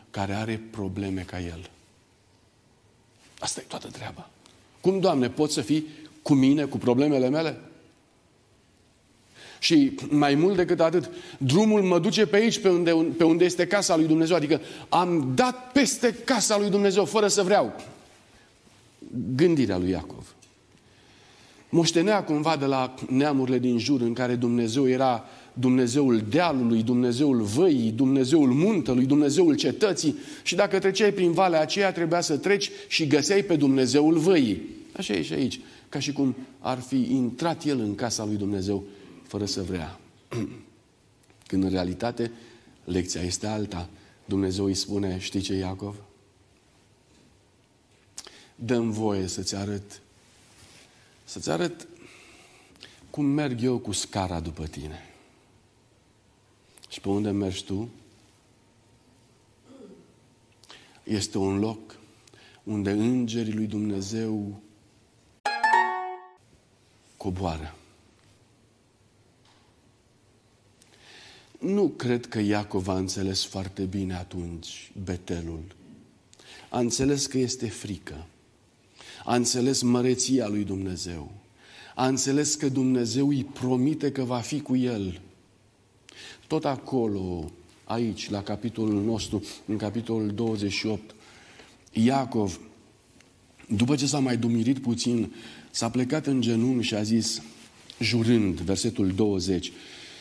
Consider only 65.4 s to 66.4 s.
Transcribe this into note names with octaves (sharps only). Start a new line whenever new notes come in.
A#3 G#5
A5
F#4 A#5